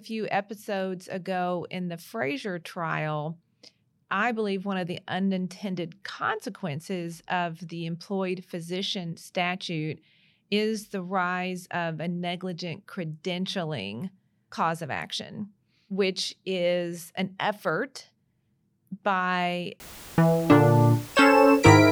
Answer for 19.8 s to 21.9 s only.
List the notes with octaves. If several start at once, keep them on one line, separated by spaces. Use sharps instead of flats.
E3
A#2 D3 D4
C#4 A4 C5 C#5 E7
G#2 D#3 E4 A#4 B6 D7